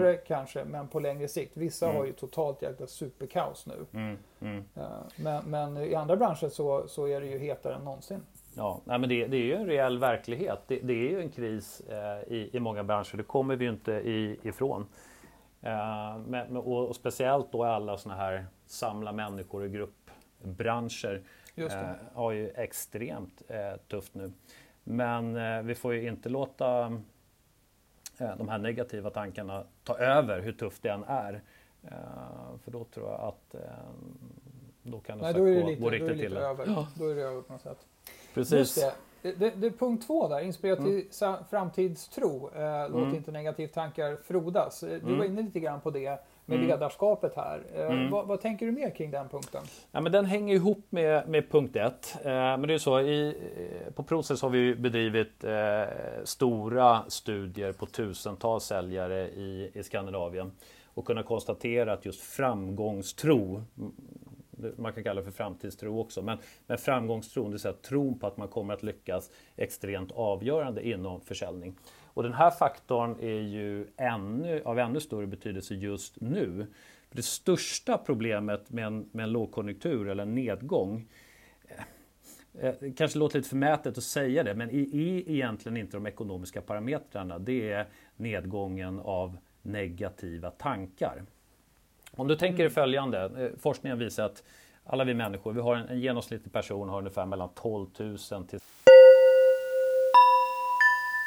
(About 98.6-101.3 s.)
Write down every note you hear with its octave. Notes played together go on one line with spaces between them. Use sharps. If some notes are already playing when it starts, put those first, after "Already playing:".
C5
B5
A6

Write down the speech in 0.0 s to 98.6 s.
det kanske, men på längre sikt. Vissa mm. har ju totalt jäkla superkaos nu. Mm. mm. Men, men, i andra branscher så, så är det ju hetare än någonsin. Ja, nej, men det, det, är ju en reell verklighet. Det, det är ju en kris eh, i, i många branscher. Det kommer vi ju inte i, ifrån. Eh, men, och, och, speciellt då alla sådana här samla människor i gruppbranscher eh, har ju extremt eh, tufft nu. Men eh, vi får ju inte låta eh, de här negativa tankarna ta över hur tufft det än är. för då tror jag att då kan det, Nej, då är det gå, lite, gå riktigt till. Över. Ja. Då är det över på något sätt. Precis. Det. Det, det, punkt två där, inspirerat till mm. framtidstro. Eh, låt mm. inte negativa tankar frodas. Eh, du mm. var inne lite grann på det med mm. ledarskapet här. Eh, mm. vad, vad, tänker du mer kring den punkten? Ja, men den hänger ihop med, med punkt ett. Eh, men det är så, i, eh, på Process har vi bedrivit eh, stora studier på tusentals säljare i, i Skandinavien och kunnat konstatera att just framgångstro man kan kalla det för framtidstro också, men, men framgångstron, det vill säga tron på att man kommer att lyckas extremt avgörande inom försäljning. Och den här faktorn är ju ännu, av ännu större betydelse just nu. Det största problemet med en, med en lågkonjunktur eller en nedgång eh, eh, kanske låter lite förmätet att säga det, men är egentligen inte de ekonomiska parametrarna. Det är nedgången av negativa tankar. Om du tänker dig mm. följande. Eh, forskningen visar att alla vi människor, vi har en, en genomsnittlig person har ungefär mellan 12 000 till